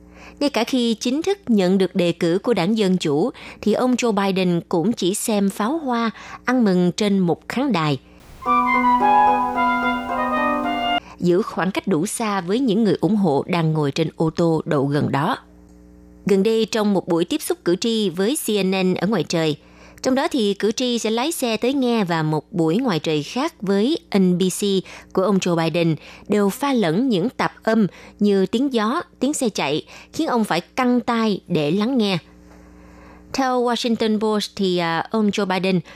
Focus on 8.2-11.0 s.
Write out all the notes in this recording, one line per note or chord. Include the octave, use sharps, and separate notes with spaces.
C6
B3 D6
C6
B3
B5
G3 G#5
B3
B3 F5
B3
C5 F5
D#5
D#5
D4
D4 F5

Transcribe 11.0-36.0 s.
giữ khoảng cách đủ xa với những người ủng hộ đang ngồi trên ô tô đậu gần đó. Gần đây, trong một buổi tiếp xúc cử tri với CNN ở ngoài trời, trong đó thì cử tri sẽ lái xe tới nghe và một buổi ngoài trời khác với NBC của ông Joe Biden đều pha lẫn những tạp âm như tiếng gió, tiếng xe chạy, khiến ông phải căng tai để lắng nghe. Theo Washington Post thì à, ông Joe Biden